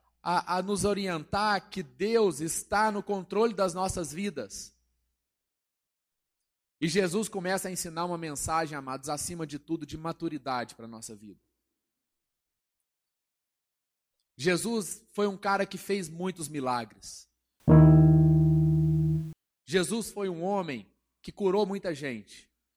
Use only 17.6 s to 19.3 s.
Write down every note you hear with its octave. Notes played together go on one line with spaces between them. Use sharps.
D#2 D#3 E4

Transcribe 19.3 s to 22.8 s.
Jesus foi um homem que curou muita gente.